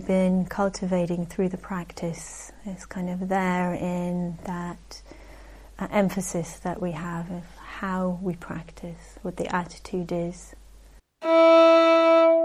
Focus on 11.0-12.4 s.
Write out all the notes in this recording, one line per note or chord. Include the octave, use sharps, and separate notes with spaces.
E4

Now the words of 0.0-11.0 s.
been cultivating through the practice. It's kind of there in that uh, emphasis that we have of how we practice, what the attitude is